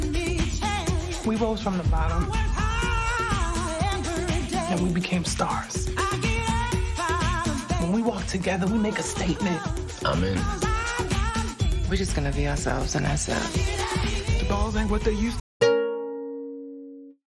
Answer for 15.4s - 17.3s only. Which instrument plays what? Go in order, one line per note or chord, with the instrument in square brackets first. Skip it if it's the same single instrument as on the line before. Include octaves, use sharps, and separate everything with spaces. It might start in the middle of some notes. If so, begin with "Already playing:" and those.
[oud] C#4 A#4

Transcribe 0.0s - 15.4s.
We rose from the bottom and we became stars. When we walk together, we make a statement. I'm in. We're just gonna be ourselves and ourselves. The balls ain't what they used